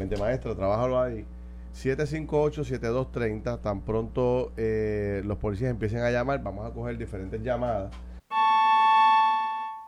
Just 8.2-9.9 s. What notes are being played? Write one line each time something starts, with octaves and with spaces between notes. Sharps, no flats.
A5 C#6